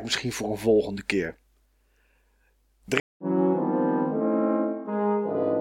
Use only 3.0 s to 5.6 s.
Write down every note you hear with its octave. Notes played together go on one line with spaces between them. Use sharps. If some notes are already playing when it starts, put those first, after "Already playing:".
E3 F#3 C#4
D#3 F3 G3 B3 C4
A3 C4 C#4 D#4 E4
G#3 G#4 A#4
A1 D3 F3 E4 B4 D#5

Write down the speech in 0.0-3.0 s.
ik misschien voor een volgende keer. Er